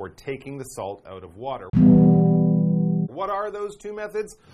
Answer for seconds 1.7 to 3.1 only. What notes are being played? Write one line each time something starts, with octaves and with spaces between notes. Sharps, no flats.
E3 G3 B3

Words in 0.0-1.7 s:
or taking the salt out of water.